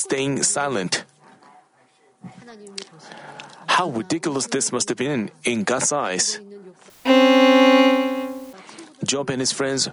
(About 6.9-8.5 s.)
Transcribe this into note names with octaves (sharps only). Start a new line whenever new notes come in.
C4 C#4